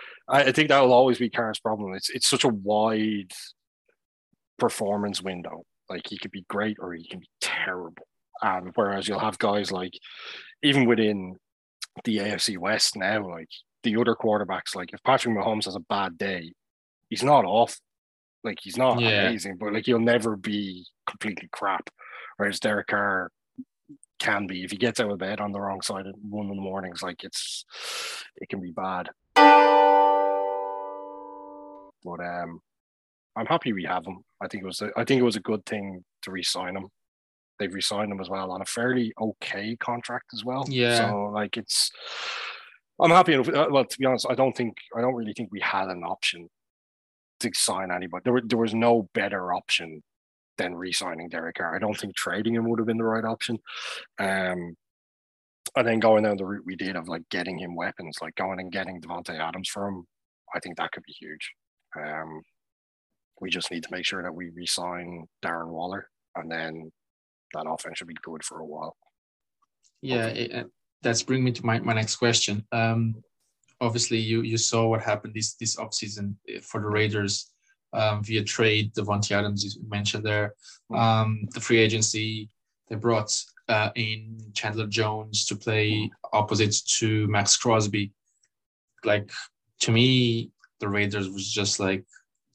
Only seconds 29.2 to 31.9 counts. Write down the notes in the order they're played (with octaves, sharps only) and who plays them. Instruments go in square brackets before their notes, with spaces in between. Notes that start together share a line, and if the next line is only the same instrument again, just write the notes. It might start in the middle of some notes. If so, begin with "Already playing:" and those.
[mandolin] D4 G4 A#4 B4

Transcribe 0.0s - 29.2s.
I, I think that will always be Carr's problem. It's it's such a wide performance window. Like he could be great or he can be terrible. Um, whereas you'll have guys like, even within the AFC West now, like the other quarterbacks, like if Patrick Mahomes has a bad day, he's not off. Like he's not yeah. amazing, but like he'll never be completely crap. Whereas Derek Carr can be if he gets out of bed on the wrong side at one in the mornings, like it's it can be bad.